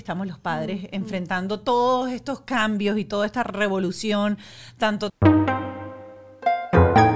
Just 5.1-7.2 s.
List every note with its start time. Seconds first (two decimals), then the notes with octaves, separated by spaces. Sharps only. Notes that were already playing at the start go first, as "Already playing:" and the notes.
5.22 G2 D#4
5.48 C4 C5
6.42 C5 F5
6.73 F2 C#3 F3 F4 F#4 B4
6.96 A2 D#4 G5 G#6